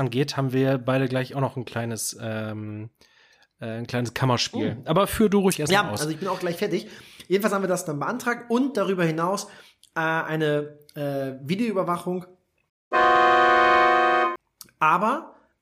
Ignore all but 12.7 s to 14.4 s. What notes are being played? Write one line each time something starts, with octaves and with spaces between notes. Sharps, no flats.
B3 F4 F#4 C5 D#5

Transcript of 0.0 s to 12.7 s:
angeht, haben wir beide gleich auch noch ein kleines, ähm, äh, ein kleines Kammerspiel. Oh. Aber führ du ruhig erst ja, mal aus. also ich bin auch gleich fertig. Jedenfalls haben wir das dann beantragt und darüber hinaus äh, eine äh, Videoüberwachung.